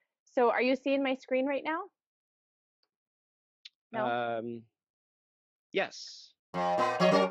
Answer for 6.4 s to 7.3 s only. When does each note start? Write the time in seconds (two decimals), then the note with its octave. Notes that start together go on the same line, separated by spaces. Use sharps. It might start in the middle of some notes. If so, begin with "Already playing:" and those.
6.54 F2
6.78 A#2 B3
7.00 F3 C#5 D#5
7.11 F#3 C#4 A#4